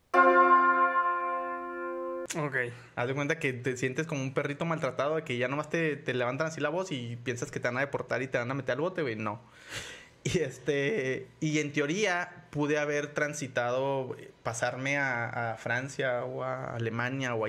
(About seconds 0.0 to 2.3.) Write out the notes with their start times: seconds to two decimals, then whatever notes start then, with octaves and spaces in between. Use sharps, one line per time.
0.14 C4 F4 F5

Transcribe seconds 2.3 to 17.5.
Ok. Haz de cuenta que te sientes como un perrito maltratado, de que ya nomás te, te levantan así la voz y piensas que te van a deportar y te van a meter al bote, güey. No. Y este. Y en teoría pude haber transitado, pasarme a, a Francia o a Alemania o a